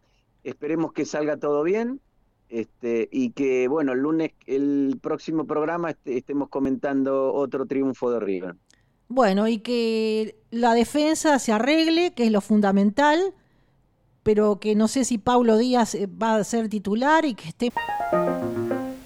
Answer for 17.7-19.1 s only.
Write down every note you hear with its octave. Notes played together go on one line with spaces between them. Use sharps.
A#5
G#5
F5
F3 D#5
C4
A#2
A#2
C4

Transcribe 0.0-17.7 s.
esperemos que salga todo bien, este, y que bueno, el lunes, el próximo programa este- estemos comentando otro triunfo de River. Bueno, y que la defensa se arregle, que es lo fundamental, pero que no sé si Paulo Díaz eh, va a ser titular y que esté